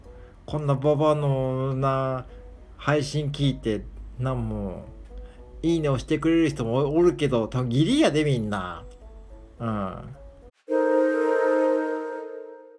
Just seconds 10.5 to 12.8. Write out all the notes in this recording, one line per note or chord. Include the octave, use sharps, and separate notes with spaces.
D#4 A4 A#4 C5